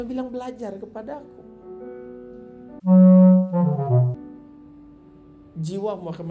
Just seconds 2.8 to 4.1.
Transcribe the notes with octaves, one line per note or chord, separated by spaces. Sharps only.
F#3
F3
D3
C#3
B2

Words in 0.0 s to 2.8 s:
bilang belajar kepada aku.